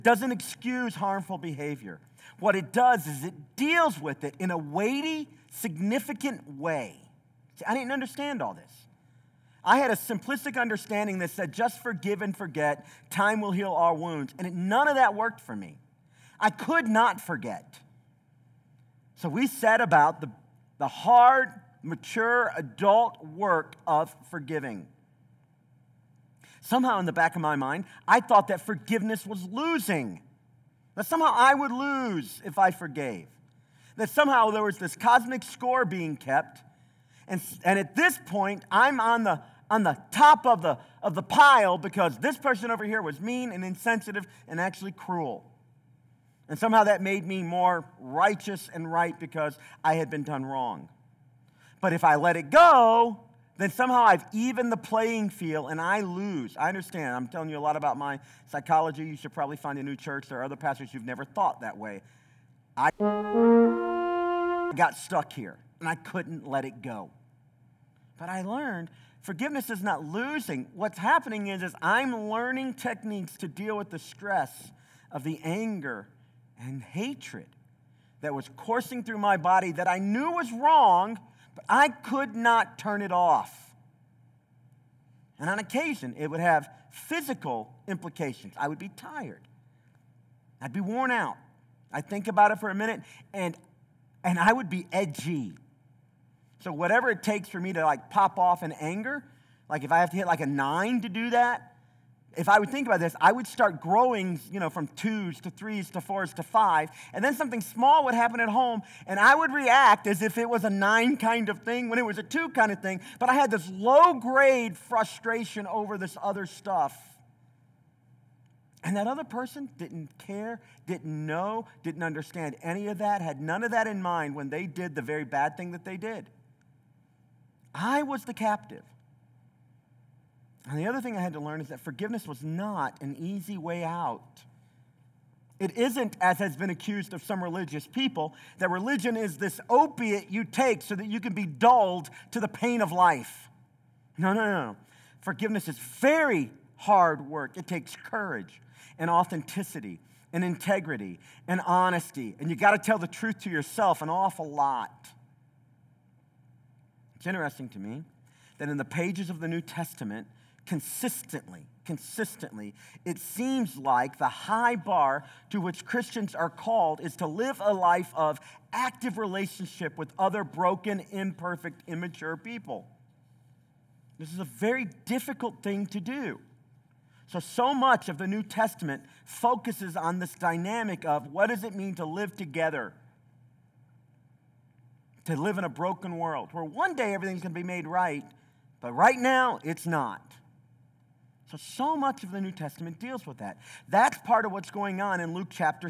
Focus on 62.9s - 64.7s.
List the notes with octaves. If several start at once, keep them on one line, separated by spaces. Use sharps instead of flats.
G#3 G#4
G#4
A#3
A#4
F4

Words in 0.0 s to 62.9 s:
doesn't excuse harmful behavior. What it does is it deals with it in a weighty, significant way. See, I didn't understand all this. I had a simplistic understanding that said, just forgive and forget, time will heal all wounds. And it, none of that worked for me. I could not forget. So we set about the, the hard, mature, adult work of forgiving. Somehow, in the back of my mind, I thought that forgiveness was losing. That somehow I would lose if I forgave. That somehow there was this cosmic score being kept. And, and at this point, I'm on the, on the top of the, of the pile because this person over here was mean and insensitive and actually cruel. And somehow that made me more righteous and right because I had been done wrong. But if I let it go, then somehow I've evened the playing field and I lose. I understand. I'm telling you a lot about my psychology. You should probably find a new church. There are other pastors who've never thought that way. I